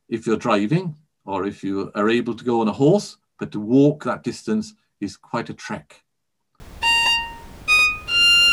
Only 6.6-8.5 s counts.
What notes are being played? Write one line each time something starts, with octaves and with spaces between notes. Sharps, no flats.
A#5
D#6
F6